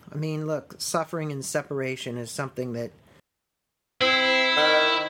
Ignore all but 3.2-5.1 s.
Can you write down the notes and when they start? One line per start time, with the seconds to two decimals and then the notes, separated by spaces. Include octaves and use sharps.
4.01 C4 E4
4.57 D#3